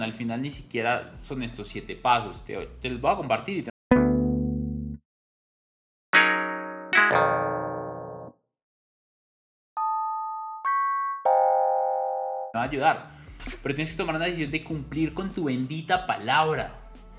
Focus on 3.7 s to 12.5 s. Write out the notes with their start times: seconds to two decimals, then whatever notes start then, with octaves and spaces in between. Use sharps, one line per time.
3.91 D2 B3
6.13 F#3 C#4 D#4 G#4 A#4 C#5
6.93 G#3 E4 F#4
7.11 B1 F2 D#3
9.77 A5 D#6
10.65 C#6 G6 B6
11.25 C5 D#5 F5 G5 G#5 A#5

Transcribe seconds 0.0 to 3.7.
Al final ni siquiera son estos siete pasos, te, los voy a compartir y te